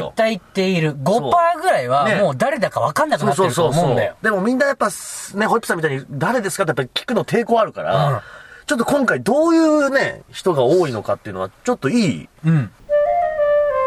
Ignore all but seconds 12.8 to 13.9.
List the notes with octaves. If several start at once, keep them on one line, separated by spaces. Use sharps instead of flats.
D5
F5
D#5
D5
C5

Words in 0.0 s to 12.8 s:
絶対言っている。5%ぐらいはねもう誰だか分かんなくなってるとそうそうそう思うんだよ。。でもみんなやっぱ、ね、ホイップさんみたいに誰ですかってやっぱり聞くの抵抗あるから、うんちょっと今回どういうね、人が多いのかっていうのは、ちょっといい、うん。